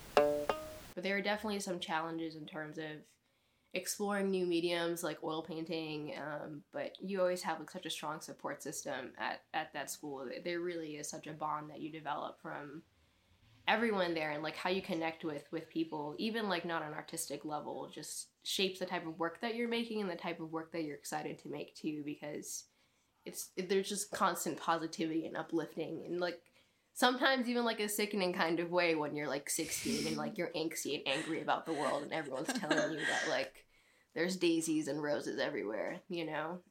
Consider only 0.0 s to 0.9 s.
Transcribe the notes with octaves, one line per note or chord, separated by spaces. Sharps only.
D3
D#4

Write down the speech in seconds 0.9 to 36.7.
But there are definitely some challenges in terms of, exploring new mediums like oil painting um, but you always have like such a strong support system at, at that school. There really is such a bond that you develop from everyone there and like how you connect with with people even like not an artistic level just shapes the type of work that you're making and the type of work that you're excited to make too because it's there's just constant positivity and uplifting and like sometimes even like a sickening kind of way when you're like 16 and like you're angsty and angry about the world and everyone's telling you that like there's daisies and roses everywhere, you know?